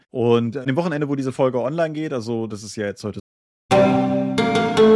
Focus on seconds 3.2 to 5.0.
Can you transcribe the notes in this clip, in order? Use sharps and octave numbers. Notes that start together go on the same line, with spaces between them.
C3 G3
A#3
A#3
A3